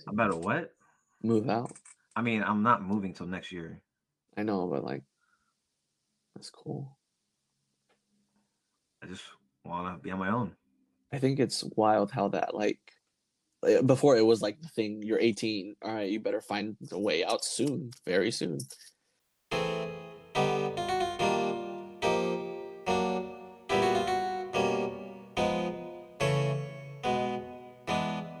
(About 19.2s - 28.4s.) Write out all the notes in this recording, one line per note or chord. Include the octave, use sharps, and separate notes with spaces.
E3 A3 C4 G#4
D3 G3 B3 D#4 G4
F4
F#4
F4
D#3 G3 A#3 D4 F4
F3 A#3 D#4 G4
F#3 A#3 D4
A#2 G3 B3 E4 G4
F#4
F4
F#4
B2 G3 A#3 C#4
F3 G#3 B3 D#4
C#3 E3 A3 C#4 C#5
B2 G#3 B3
E3 G#3 B3 D4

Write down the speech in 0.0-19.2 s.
About a what? Move out. I mean, I'm not moving till next year. I know, but like, that's cool. I just want to be on my own. I think it's wild how that like before it was like the thing you're 18 all right you better find a way out soon very soon.